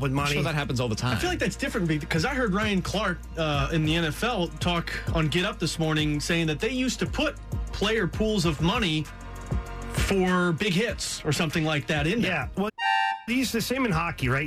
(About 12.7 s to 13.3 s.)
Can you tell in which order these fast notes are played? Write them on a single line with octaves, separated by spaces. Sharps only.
A#5 G5 A5